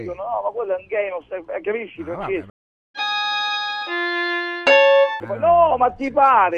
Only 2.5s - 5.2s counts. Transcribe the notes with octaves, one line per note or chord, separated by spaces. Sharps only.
G#5 D#6
F4
C#5 A5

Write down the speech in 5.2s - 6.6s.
ma- Poi, no, ma ti pare?